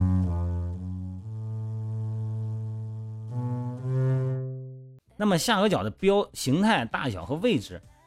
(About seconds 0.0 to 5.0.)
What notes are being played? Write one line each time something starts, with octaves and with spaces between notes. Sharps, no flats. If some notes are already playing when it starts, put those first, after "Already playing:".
Already playing: F#2
F2
F#2
A2
B2
C3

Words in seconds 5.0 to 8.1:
那么下颌角的标形态、大小和位置，